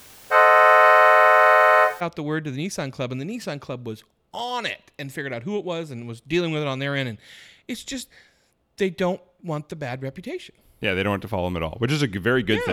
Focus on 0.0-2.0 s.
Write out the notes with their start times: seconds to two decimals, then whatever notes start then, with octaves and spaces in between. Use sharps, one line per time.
0.31 A4 C5 D#5 F#5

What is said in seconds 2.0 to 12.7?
out the word to the Nissan Club, and the Nissan Club was on it and figured out who it was and was dealing with it on their end, and it's just they don't want the bad reputation. Yeah, they don't want to follow them at all, which is a very good Yeah.